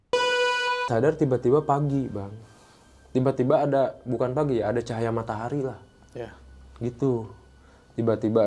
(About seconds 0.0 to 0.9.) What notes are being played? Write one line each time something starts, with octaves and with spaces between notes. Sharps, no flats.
B4